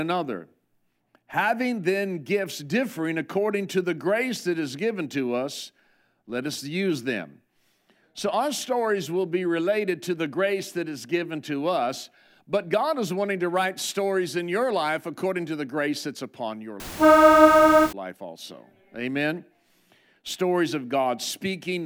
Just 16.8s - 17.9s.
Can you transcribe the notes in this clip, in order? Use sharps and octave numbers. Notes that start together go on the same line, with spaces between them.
D#4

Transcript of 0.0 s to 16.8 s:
another. Having then gifts differing according to the grace that is given to us, let us use them. So our stories will be related to the grace that is given to us, but God is wanting to write stories in your life according to the grace that's upon your